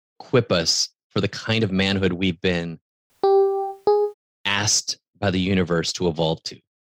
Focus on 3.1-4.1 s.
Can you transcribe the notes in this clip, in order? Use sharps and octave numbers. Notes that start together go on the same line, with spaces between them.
G4
G#4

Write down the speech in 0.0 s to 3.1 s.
equip us for the kind of manhood we've been